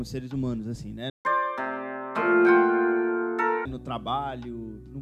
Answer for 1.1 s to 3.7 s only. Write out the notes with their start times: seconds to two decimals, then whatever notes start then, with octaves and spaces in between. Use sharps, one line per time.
1.25 C5 D5
1.58 C3
2.15 A#2 F3 A3
2.45 F4 F#5 G5
3.38 A4 A#4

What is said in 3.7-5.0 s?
no trabalho, no